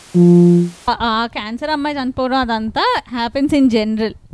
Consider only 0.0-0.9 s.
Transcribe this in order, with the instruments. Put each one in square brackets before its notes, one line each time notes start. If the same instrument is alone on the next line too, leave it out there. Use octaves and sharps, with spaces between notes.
[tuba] F3